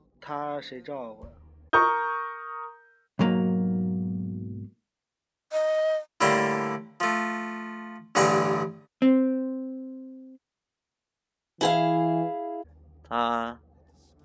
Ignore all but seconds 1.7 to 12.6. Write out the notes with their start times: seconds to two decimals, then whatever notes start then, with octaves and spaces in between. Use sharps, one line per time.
1.73 A#4 A#5 C#6 D#6 G6
3.19 B1 G#2 F#3 A#3
5.52 D#5
6.21 A2 D3 G3 A#3 A#5 C6
7.00 F3 A3
8.15 A1 G2 D3 G#4 F#5 A#5
9.02 C4
11.61 E3 E4 G#4 F5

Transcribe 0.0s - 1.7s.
他谁照顾呀？